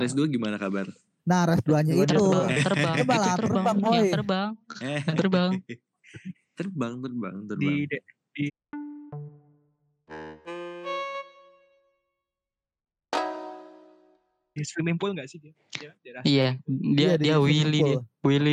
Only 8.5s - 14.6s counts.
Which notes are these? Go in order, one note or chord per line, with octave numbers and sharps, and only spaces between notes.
D4
D3
D#2
F3
C#5
F#3 D#4 E4